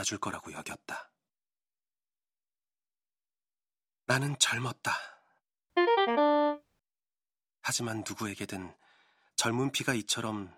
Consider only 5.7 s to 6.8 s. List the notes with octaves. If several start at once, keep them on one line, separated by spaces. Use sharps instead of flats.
F4
A#4
G4
A#3
D4